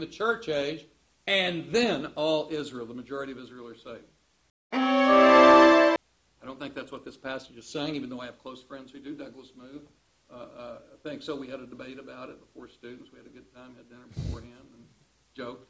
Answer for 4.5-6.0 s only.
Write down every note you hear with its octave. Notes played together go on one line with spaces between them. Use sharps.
C4 C#5
E4 G4 C5 D5 D#5 A5 D6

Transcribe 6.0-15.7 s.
I don't think that's what this passage is saying, even though I have close friends who do. Douglas Moo uh, uh, think so. We had a debate about it before students. We had a good time, had dinner beforehand, and joked,